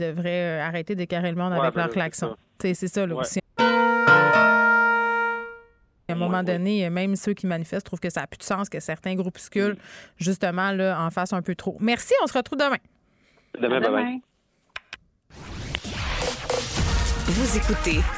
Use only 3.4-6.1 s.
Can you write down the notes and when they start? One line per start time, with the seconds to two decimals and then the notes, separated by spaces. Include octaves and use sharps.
3.59 A#3 A#4 B4
4.07 D3 F3 B4 F6
4.33 A3 D#5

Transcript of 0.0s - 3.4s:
devraient euh, arrêter d'écarrer le monde Ouais, avec ben leurs klaxons. Tu sais, C'est ça, là, Ouais, aussi.